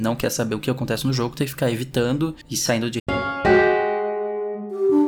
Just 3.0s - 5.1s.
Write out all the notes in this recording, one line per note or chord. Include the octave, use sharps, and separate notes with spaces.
C#4 F5
G#3 F#4 G4
G4
D4